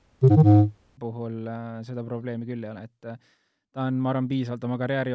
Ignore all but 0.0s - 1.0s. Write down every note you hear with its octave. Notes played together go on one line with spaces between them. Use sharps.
C3
G#2
D#3
G#2